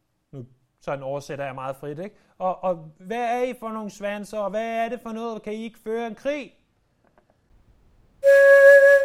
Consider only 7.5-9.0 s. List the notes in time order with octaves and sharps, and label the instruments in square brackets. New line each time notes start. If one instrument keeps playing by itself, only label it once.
[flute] C#5